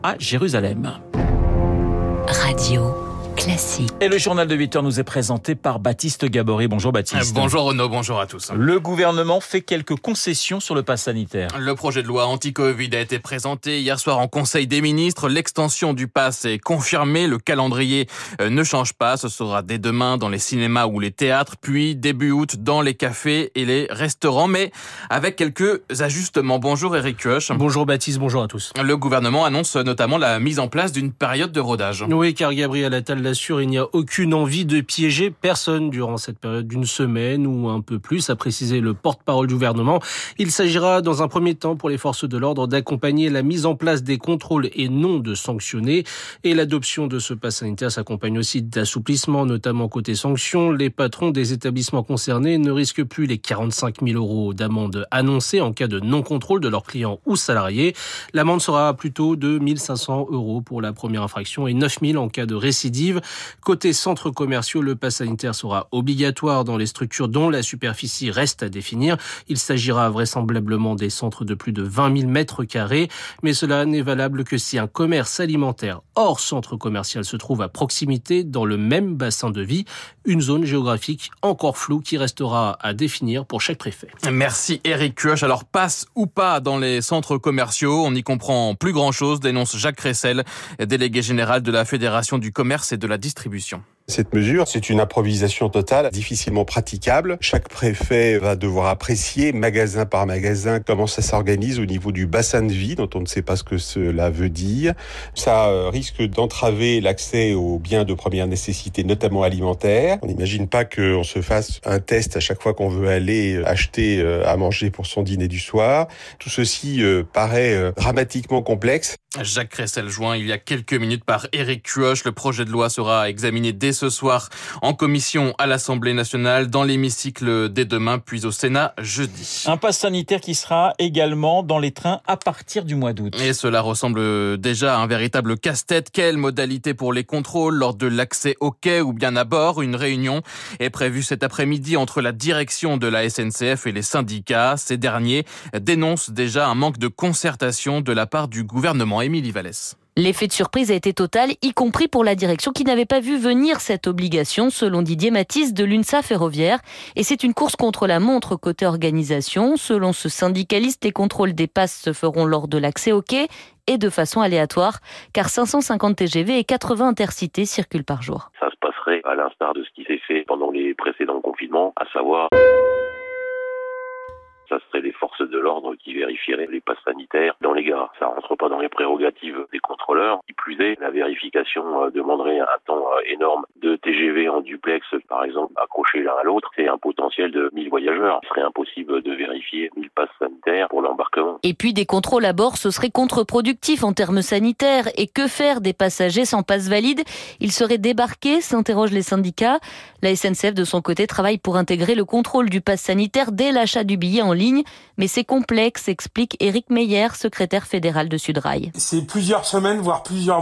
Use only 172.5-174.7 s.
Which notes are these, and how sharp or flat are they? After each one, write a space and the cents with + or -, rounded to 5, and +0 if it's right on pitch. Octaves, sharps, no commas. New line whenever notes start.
C5 -45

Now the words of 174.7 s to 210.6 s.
ça serait les forces de l'ordre qui vérifieraient les passes sanitaires dans les gares. Ça rentre pas dans les prérogatives des contrôleurs. Qui plus est, la vérification euh, demanderait un temps euh, énorme de TGV en duplex, par exemple, accrochés l'un à l'autre. C'est un potentiel de 1000 voyageurs. Il serait impossible de vérifier 1000 passes sanitaires pour l'embarquement. Et puis des contrôles à bord, ce serait contre-productif en termes sanitaires. Et que faire des passagers sans passe valide Ils seraient débarqués, s'interrogent les syndicats. La SNCF, de son côté, travaille pour intégrer le contrôle du pass sanitaire dès l'achat du billet en ligne. Mais c'est complexe, explique Éric Meyer, secrétaire fédéral de Sudrail. C'est plusieurs semaines, voire plusieurs